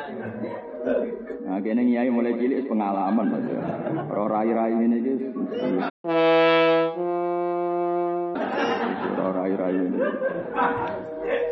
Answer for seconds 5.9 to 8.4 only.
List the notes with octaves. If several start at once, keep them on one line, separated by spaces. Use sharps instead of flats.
E3
F3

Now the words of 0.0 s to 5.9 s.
Nah, kene nyai mulai cilik pengalaman Mas. Ora rai-rai ngene iki.